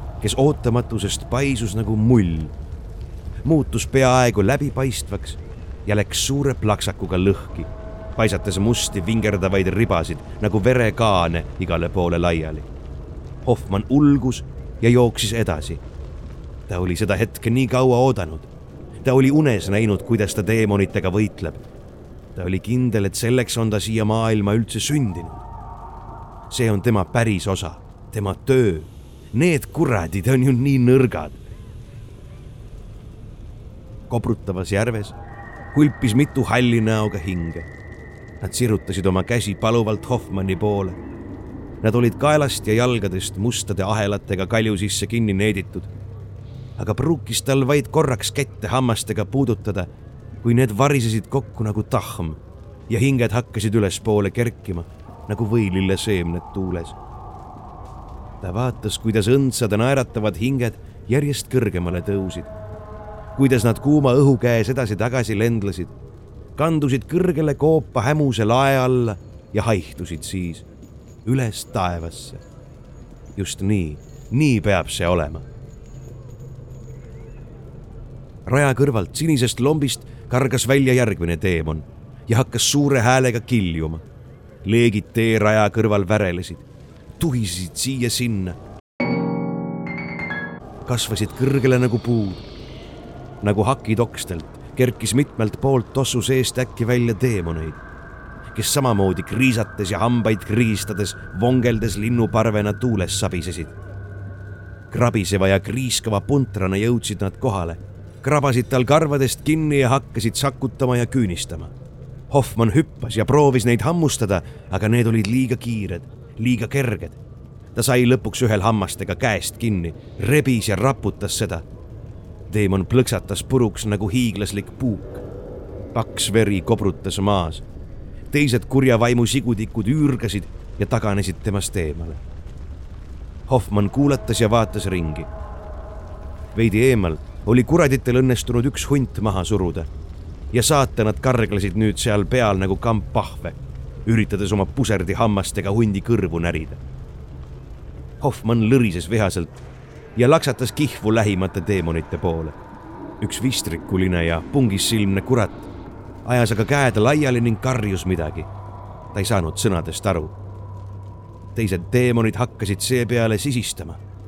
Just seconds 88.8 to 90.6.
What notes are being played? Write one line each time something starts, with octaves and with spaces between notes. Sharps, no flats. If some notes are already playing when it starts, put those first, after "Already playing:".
F2 C3 D#3 A#3 C#4 C#7
C7
C#7
C7
C7
G#6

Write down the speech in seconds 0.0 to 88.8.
kes ootamatusest paisus nagu mull. muutus peaaegu läbipaistvaks ja läks suure plaksakuga lõhki, paisates musti vingerdavaid ribasid nagu verekaane igale poole laiali. Hoffmann ulgus ja jooksis edasi. ta oli seda hetke nii kaua oodanud. ta oli unes näinud, kuidas ta teemonitega võitleb. Ta oli kindel, et selleks on ta siia maailma üldse sündinud. see on tema päris osa, tema töö. Need kuradid on ju nii nõrgad. kobrutavas järves hulpis mitu halli näoga hinge. Nad sirutasid oma käsi paluvalt Hoffmanni poole. Nad olid kaelast ja jalgadest mustade ahelatega kalju sisse kinni needitud. aga pruukis tal vaid korraks kätte hammastega puudutada, kui need varisesid kokku nagu tahm ja hinged hakkasid ülespoole kerkima nagu võililleseemned tuules. ta vaatas, kuidas õndsad ja naeratavad hinged järjest kõrgemale tõusid kuidas nad kuuma õhu käes edasi-tagasi lendlesid, kandusid kõrgele koopa hämuse lae alla ja haihtusid siis üles taevasse. just nii, nii peab see olema. raja kõrvalt sinisest lombist kargas välja järgmine teemon ja hakkas suure häälega kiljuma. leegid teeraja kõrval värelesid, tuhisesid siia-sinna,